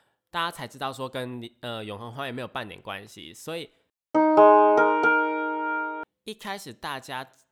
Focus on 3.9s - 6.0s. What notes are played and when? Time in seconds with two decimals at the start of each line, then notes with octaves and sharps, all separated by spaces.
4.14 D#4
4.37 G#3
4.77 A#4
5.03 A#4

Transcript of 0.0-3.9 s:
大家才知道说跟呃永恒花园没有半点关系，所以